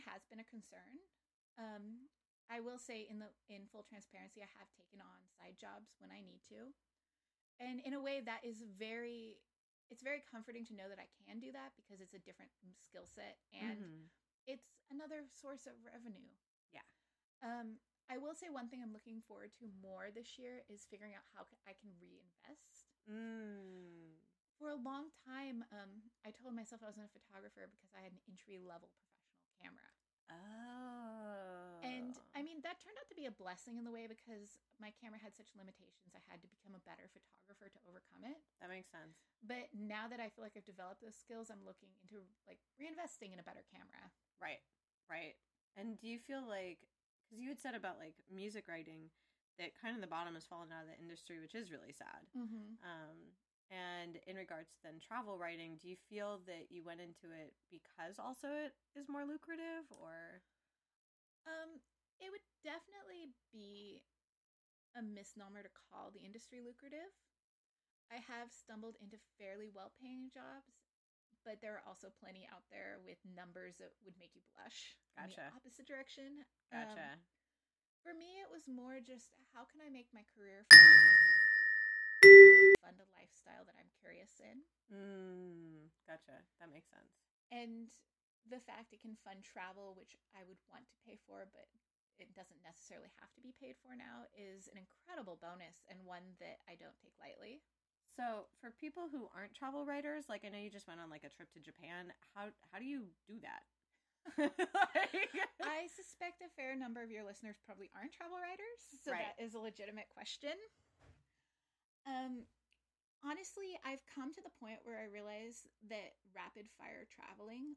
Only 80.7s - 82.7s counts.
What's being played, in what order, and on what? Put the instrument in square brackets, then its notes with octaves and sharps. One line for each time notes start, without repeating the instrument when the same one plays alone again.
[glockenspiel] A6 A#6
[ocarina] G4 [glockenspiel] B6